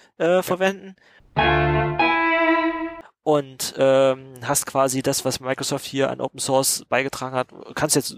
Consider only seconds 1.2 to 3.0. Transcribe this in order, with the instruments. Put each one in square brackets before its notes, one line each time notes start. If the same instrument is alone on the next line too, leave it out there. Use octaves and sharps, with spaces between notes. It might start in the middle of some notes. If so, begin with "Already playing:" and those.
[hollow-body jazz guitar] D2 G#5 [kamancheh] A3 F4
[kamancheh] E4 [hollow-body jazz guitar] G#5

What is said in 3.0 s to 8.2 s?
und ähm, hast quasi das, was Microsoft hier an Open Source beigetragen hat, kannst jetzt